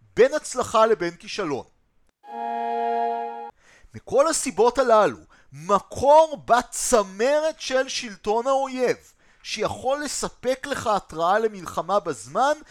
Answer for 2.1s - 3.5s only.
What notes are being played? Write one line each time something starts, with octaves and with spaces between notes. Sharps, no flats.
A#3 G#5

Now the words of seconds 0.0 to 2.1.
בין הצלחה לבין כישלון.